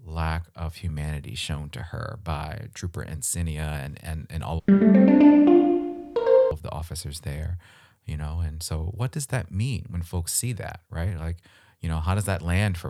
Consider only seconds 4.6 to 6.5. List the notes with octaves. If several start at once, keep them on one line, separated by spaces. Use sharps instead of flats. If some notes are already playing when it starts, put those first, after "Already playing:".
G3
A3
C4
D4
D4
F4
A#4
C5